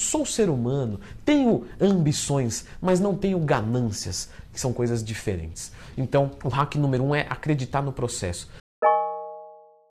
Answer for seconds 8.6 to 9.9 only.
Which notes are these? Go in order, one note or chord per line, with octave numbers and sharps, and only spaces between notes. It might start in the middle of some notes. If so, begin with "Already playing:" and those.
A#4 D#5 G#5 C#6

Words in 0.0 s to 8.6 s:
Sou ser humano, tenho ambições, mas não tenho ganâncias, que são coisas diferentes. Então, o hack número um é acreditar no processo.